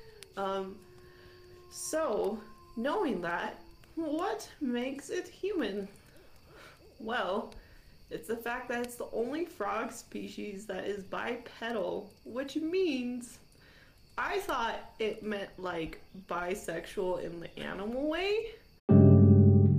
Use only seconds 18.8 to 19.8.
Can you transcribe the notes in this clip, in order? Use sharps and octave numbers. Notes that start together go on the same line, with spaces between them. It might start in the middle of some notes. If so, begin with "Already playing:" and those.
G2 C#3 F#3 G#3 A3 G4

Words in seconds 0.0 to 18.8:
Um, so, knowing that, what makes it human? Well, it's the fact that it's the only frog species that is bipedal, which means I thought it meant like bisexual in the animal way